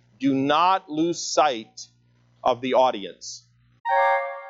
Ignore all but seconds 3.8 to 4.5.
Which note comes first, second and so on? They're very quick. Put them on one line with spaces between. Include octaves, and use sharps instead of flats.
A#5 G5 C#5 F5 D6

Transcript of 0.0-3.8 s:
do not lose sight of the audience.